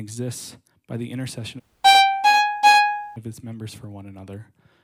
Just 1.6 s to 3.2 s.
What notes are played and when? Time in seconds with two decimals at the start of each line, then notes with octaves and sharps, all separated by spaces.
1.85 G5
2.24 G#5
2.64 G#5